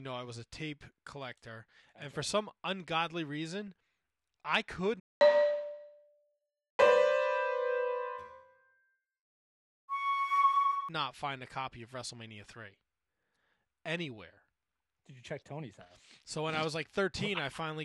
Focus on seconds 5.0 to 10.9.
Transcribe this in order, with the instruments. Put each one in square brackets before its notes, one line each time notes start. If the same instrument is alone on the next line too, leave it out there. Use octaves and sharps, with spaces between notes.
[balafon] D5
[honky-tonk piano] B4 C5 D5
[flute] C#6